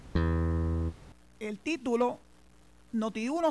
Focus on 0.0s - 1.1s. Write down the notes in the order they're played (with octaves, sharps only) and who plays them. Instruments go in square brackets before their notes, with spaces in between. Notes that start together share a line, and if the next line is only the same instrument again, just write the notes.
[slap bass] E2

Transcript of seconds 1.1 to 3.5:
el título Noti 1